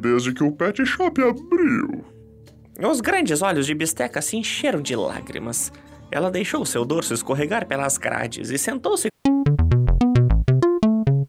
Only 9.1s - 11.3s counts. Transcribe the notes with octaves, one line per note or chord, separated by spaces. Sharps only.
C#4
D3
E2
B2
F1
B3
B2
A1
C3
F4
A3
C#3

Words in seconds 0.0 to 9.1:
desde que o pet shop abriu. Os grandes olhos de Bisteca se encheram de lágrimas. Ela deixou seu dorso escorregar pelas grades e sentou-se